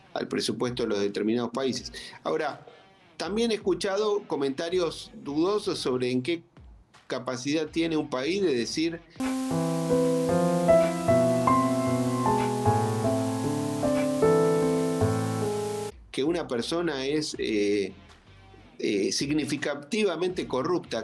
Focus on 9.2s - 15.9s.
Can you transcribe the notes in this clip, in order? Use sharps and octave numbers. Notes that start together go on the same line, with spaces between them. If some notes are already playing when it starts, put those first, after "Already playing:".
Already playing: C4
E3
C4 B4
F3 C5
E4 E5
B2 E5
C4 C6
B2
G#3 A5
A2 G#5
C4 E5
D3
C4 D5
E3 A4
C4
A2
G#3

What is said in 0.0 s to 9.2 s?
presupuesto de los determinados países. Ahora, también he escuchado comentarios dudosos sobre en qué capacidad tiene un país de decir